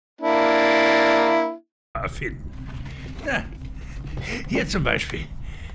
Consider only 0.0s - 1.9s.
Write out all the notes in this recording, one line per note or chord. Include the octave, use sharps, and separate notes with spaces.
A#3 D4 E4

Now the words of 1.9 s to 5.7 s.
erfinden? Na, hier zum Beispiel.